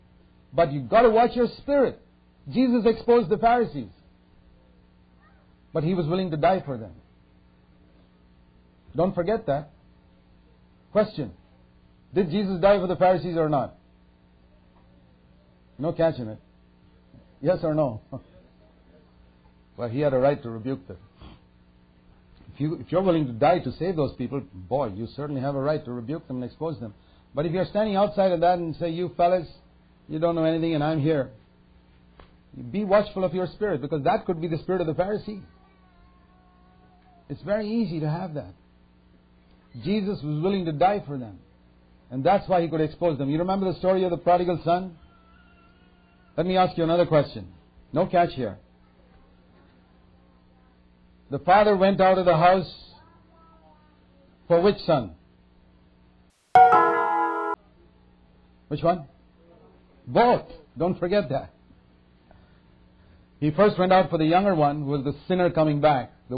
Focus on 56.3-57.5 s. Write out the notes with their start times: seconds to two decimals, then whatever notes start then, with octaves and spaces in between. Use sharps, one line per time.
56.55 A#4 F#5
56.72 G#3 E4 E6